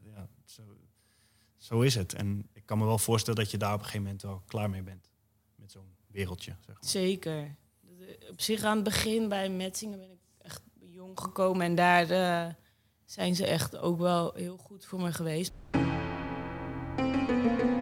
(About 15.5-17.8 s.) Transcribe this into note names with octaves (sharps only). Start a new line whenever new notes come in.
F2 C3 E3 C#4
C4
C#4
B3
A#3
B3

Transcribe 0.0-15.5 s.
Ja, zo, zo is het. En ik kan me wel voorstellen dat je daar op een gegeven moment wel klaar mee bent. Met zo'n wereldje, zeg maar. Zeker. Op zich aan het begin bij Metzingen ben ik echt jong gekomen. En daar eh, zijn ze echt ook wel heel goed voor me geweest.